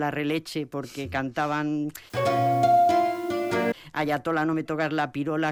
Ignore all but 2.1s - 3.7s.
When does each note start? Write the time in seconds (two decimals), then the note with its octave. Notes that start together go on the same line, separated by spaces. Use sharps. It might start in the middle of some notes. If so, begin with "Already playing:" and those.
2.13 B2 F#4 C#5
2.25 B2 C#4 F4
2.63 F5
2.89 E4 F4
3.30 D4
3.51 F#3 A#3 D4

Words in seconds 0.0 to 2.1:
la releche porque cantaban